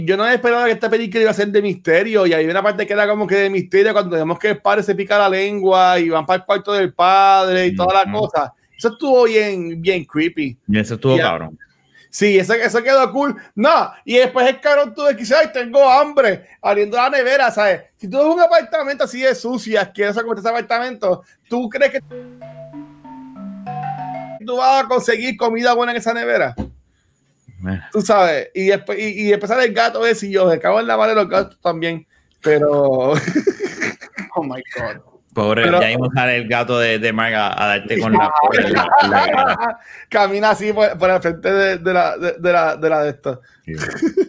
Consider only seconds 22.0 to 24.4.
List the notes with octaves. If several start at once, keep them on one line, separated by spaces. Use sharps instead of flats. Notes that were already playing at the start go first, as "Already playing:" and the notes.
Already playing: D3
B3 B4
D3 E5
D4
C4
G3
D3 F#5
G5
C4 F#5
E5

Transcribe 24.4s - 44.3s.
tú vas a conseguir comida buena en esa nevera? Tú sabes, y después, y, y después sale el gato ese y yo, me cago en la madre de los gatos también, pero Oh my God. Pobre, Pero- ya mismo sale el gato de, de Marga a darte con la, la- la- camina así por, por el frente de, de la de, de la de la de esto. Sí.